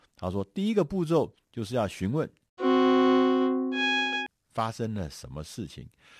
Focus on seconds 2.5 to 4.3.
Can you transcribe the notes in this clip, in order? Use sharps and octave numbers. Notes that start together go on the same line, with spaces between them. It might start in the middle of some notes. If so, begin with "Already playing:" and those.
C4 F#4
G#5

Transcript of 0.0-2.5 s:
他说第一个步骤就是要询问